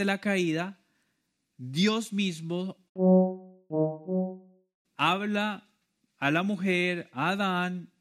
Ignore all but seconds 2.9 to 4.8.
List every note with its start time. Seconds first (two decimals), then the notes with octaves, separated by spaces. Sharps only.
2.98 F#3
3.72 D#3
4.08 F#3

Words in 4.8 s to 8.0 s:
habla a la mujer, a Adán